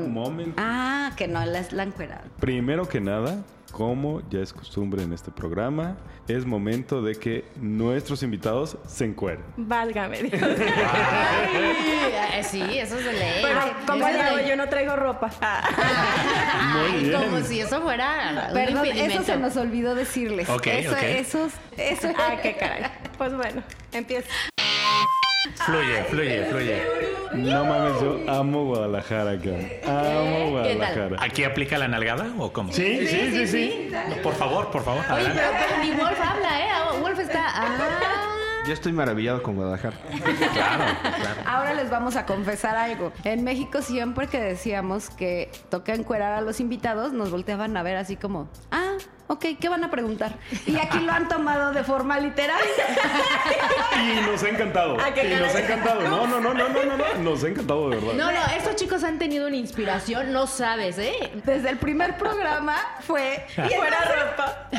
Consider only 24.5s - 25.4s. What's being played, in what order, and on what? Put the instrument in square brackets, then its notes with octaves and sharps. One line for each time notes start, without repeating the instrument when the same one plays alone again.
[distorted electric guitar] C#2 G#3
[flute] C6
[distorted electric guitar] G5